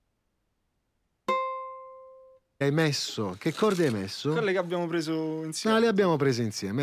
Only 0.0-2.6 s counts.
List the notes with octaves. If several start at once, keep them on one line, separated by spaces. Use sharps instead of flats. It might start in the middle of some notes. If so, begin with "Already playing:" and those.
C5